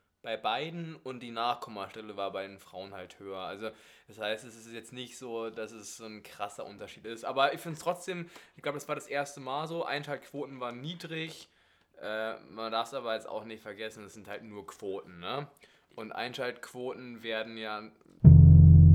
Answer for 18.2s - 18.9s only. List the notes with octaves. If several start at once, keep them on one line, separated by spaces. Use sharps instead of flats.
F1 F2 C3 D#3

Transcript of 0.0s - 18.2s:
bei beiden und die Nachkommastelle war bei den Frauen halt höher. Also das heißt, es ist jetzt nicht so, dass es so ein krasser Unterschied ist. Aber ich finde es trotzdem, ich glaube, das war das erste Mal so, Einschaltquoten waren niedrig. Äh, man darf es aber jetzt auch nicht vergessen, es sind halt nur Quoten, ne? Und Einschaltquoten werden ja